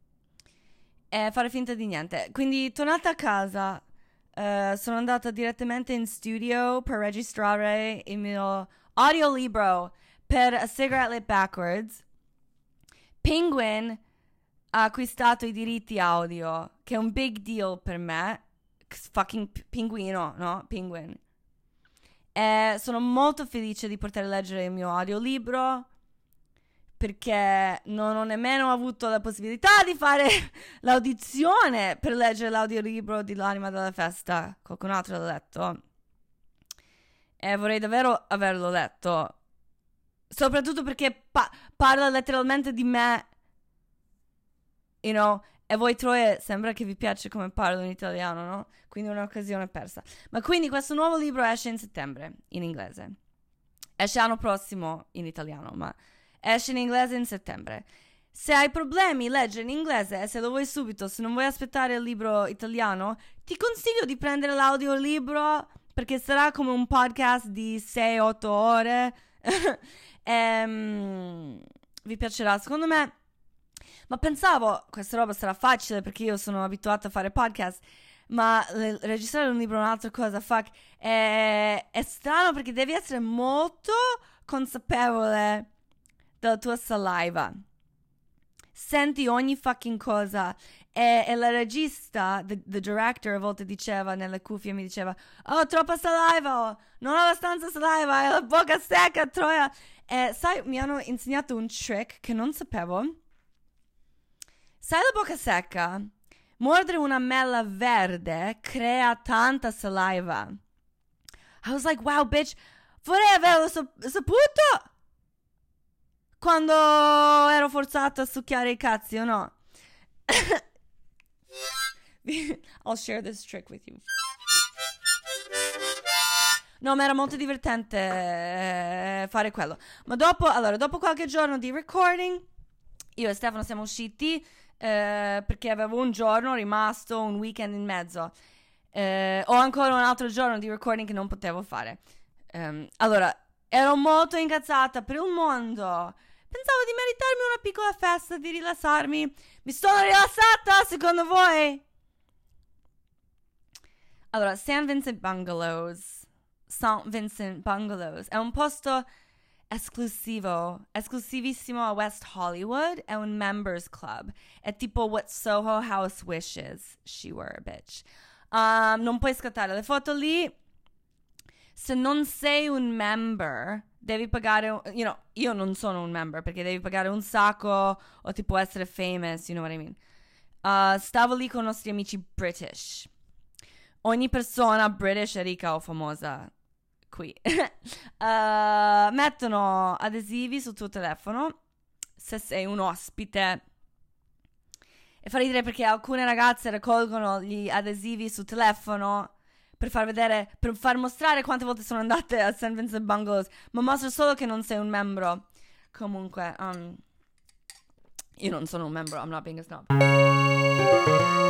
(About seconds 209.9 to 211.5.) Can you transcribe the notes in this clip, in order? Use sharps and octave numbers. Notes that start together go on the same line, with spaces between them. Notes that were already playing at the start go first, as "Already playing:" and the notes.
Already playing: C#3
C#5
G3
F3
D#3
F3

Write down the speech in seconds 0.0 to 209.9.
E fare finta di niente. Quindi, tornata a casa, uh, sono andata direttamente in studio per registrare il mio audiolibro per A Cigarette Lit Backwards. Penguin ha acquistato i diritti audio, che è un big deal per me. Fucking pinguino, no? Penguin. E sono molto felice di poter leggere il mio audiolibro perché non ho nemmeno avuto la possibilità di fare l'audizione per leggere l'audiolibro di L'anima della festa. Qualcun altro l'ha letto. E vorrei davvero averlo letto. Soprattutto perché pa- parla letteralmente di me. You know, e voi troie sembra che vi piace come parlo in italiano, no? Quindi è un'occasione persa. Ma quindi questo nuovo libro esce in settembre, in inglese. Esce l'anno prossimo in italiano, ma esce in inglese in settembre. Se hai problemi, legge in inglese e se lo vuoi subito, se non vuoi aspettare il libro italiano, ti consiglio di prendere l'audiolibro perché sarà come un podcast di 6-8 ore. e, um, vi piacerà, secondo me ma pensavo, questa roba sarà facile perché io sono abituata a fare podcast, ma le, registrare un libro è un'altra cosa, fuck. È, è strano perché devi essere molto consapevole della tua saliva. Senti ogni fucking cosa. E, e la regista, the, the, director, a volte diceva nelle cuffie, mi diceva, oh, troppa saliva, oh, non ho abbastanza saliva, hai la bocca secca, troia. E sai, mi hanno insegnato un trick che non sapevo Sai la bocca secca? Mordere una mela verde crea tanta saliva. I was like, wow, bitch, vorrei averlo saputo quando ero forzato a succhiare i cazzi o no? I'll share this trick with you. No, ma era molto divertente eh, fare quello. Ma dopo, allora, dopo qualche giorno di recording, io e Stefano siamo usciti eh, perché avevo un giorno rimasto, un weekend in mezzo. Eh, ho ancora un altro giorno di recording che non potevo fare. Ehm, allora, ero molto incazzata per il mondo. Pensavo di meritarmi una piccola festa, di rilassarmi. Mi sono rilassata, secondo voi? Allora, St. Vincent Bungalows. St. Vincent Bungalows è un posto esclusivo, esclusivissimo a West Hollywood. È un members club. È tipo what Soho House wishes she were a bitch. Um, non puoi scattare le foto lì. Se non sei un member, devi pagare, you know, io non sono un member perché devi pagare un sacco o ti può essere famous, you know what I mean. Uh, stavo lì con i nostri amici British. Ogni persona British è ricca o famosa qui. uh, mettono adesivi sul tuo telefono se sei un ospite. E fa ridere perché alcune ragazze raccolgono gli adesivi sul telefono per far vedere, per far mostrare quante volte sono andate a St. Vincent Bungalows, ma mostra solo che non sei un membro. Comunque, um, io non sono un membro, I'm not being a snob.